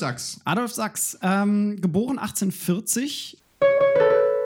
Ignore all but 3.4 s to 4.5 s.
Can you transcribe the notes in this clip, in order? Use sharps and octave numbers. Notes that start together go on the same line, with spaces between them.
C#5
C#5
A4 B4
B4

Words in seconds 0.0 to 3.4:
Sachs. Adolf Sachs, ähm, geboren 1840